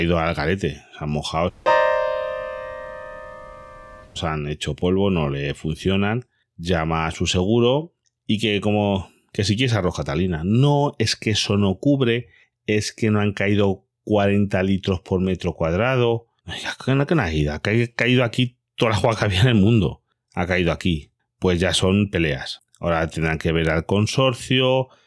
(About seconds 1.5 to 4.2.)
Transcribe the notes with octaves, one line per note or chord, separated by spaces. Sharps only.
C5 D5 D#5 A#5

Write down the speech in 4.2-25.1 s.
se han hecho polvo, no le funcionan. Llama a su seguro y que como que si quieres arroz Catalina. No es que eso no cubre, es que no han caído 40 litros por metro cuadrado. Que ha ido, ha caído aquí toda la agua que había en el mundo. Ha caído aquí. Pues ya son peleas. Ahora tendrán que ver al consorcio.